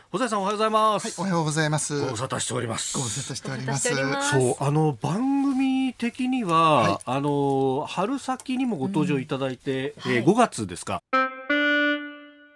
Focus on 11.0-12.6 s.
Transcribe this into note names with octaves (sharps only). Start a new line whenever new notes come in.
C4
D4